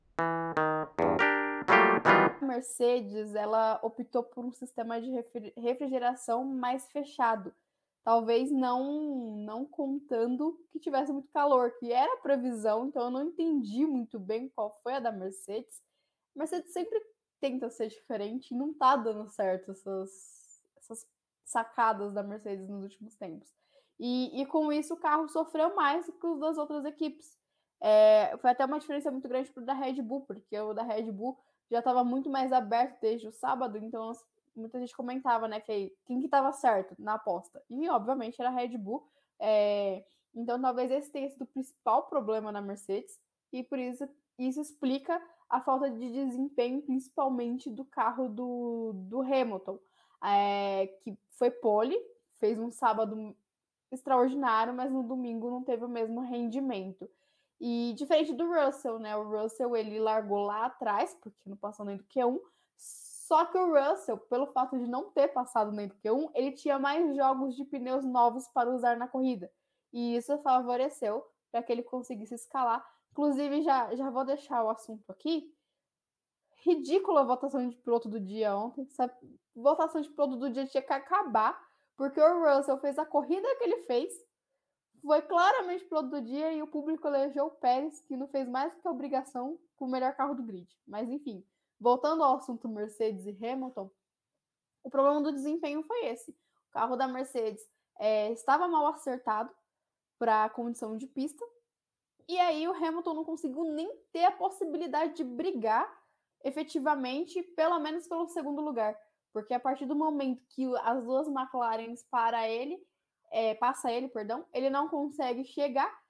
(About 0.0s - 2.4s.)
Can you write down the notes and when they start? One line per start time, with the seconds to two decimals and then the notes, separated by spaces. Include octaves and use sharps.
0.19 E3
0.57 D#3
0.99 E2 G2
1.19 D4 G4 A#4
1.68 F#3 G3 A3 A#3 F4 G4
2.05 D#3 E3 F#3 G3 B3 F4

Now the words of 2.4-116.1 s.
Mercedes ela optou por um sistema de refrigeração mais fechado. Talvez não não contando que tivesse muito calor, que era a previsão, então eu não entendi muito bem qual foi a da Mercedes. A Mercedes sempre tenta ser diferente e não tá dando certo essas, essas sacadas da Mercedes nos últimos tempos. E, e com isso o carro sofreu mais que os das outras equipes. É, foi até uma diferença muito grande para o da Red Bull, porque o da Red Bull já estava muito mais aberto desde o sábado, então muita gente comentava, né, que quem que estava certo na aposta. E obviamente era a Red Bull. É, então talvez esse tenha sido o principal problema na Mercedes, e por isso isso explica a falta de desempenho, principalmente do carro do, do Hamilton, é, que foi pole, fez um sábado extraordinário, mas no domingo não teve o mesmo rendimento. E diferente do Russell, né? O Russell ele largou lá atrás, porque não passou nem do Q1. Só que o Russell, pelo fato de não ter passado nem do Q1, ele tinha mais jogos de pneus novos para usar na corrida. E isso favoreceu para que ele conseguisse escalar. Inclusive, já, já vou deixar o assunto aqui. Ridícula a votação de piloto do dia ontem. Essa votação de piloto do dia tinha que acabar, porque o Russell fez a corrida que ele fez, foi claramente piloto do dia e o público elegeu o Pérez, que não fez mais que a obrigação com o melhor carro do grid. Mas enfim, voltando ao assunto Mercedes e Hamilton, o problema do desempenho foi esse. O carro da Mercedes é, estava mal acertado para a condição de pista, e aí o Hamilton não conseguiu nem ter a possibilidade de brigar efetivamente, pelo menos pelo segundo lugar. Porque a partir do momento que as duas McLarens para ele, é, passa ele, perdão, ele não consegue chegar.